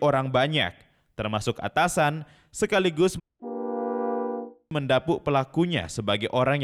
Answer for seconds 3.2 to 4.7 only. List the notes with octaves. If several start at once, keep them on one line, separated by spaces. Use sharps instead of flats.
A#3 D4 F4 G4 B4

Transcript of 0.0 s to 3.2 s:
orang banyak, termasuk atasan, sekaligus